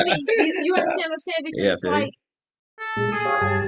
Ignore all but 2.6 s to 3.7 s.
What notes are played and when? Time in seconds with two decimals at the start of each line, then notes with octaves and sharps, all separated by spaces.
2.79 A4
2.97 A#2 G#3
3.12 G#4 D#6
3.25 G4 C#5 F5
3.41 G2 G4 A5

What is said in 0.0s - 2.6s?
you, mean? you, you, understand what I'm saying? Because yeah, like